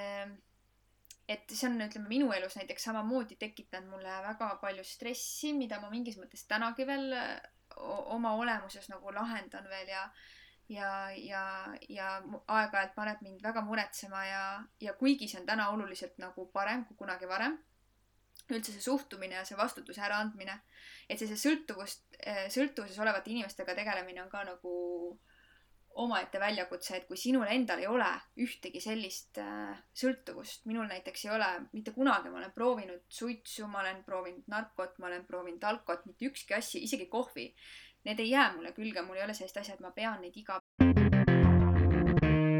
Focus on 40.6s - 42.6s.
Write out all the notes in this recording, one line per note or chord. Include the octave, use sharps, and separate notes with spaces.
F2 C4
C3 G#3
C3 G3
C3 F3
F2
F2
D2
D2
D2
D3
D2 D#3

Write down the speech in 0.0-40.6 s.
et see on, ütleme, minu elus näiteks samamoodi tekitanud mulle väga palju stressi, mida ma mingis mõttes tänagi veel oma olemuses nagu lahendan veel ja ja, ja, ja aeg-ajalt paneb mind väga muretsema ja, ja kuigi see on täna oluliselt nagu parem kui kunagi varem, üldse see suhtumine ja see vastutuse äraandmine, et see, see sõltuvust, sõltuvuses olevate inimestega tegelemine on ka nagu omaette väljakutse, et kui sinul endal ei ole ühtegi sellist äh, sõltuvust, minul näiteks ei ole mitte kunagi, ma olen proovinud suitsu, ma olen proovinud narkot, ma olen proovinud alkot, mitte ükski asi, isegi kohvi. Need ei jää mulle külge, mul ei ole sellist asja, et ma pean neid iga